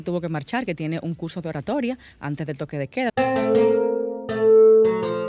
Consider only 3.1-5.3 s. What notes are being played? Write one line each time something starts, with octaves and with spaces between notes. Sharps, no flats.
C4
A3
A#3
A3
F#3
F3